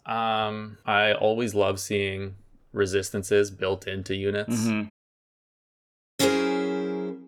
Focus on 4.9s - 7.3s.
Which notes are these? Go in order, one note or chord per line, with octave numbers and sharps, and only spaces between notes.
F#3 C#4 E4 G#4 A#4 C5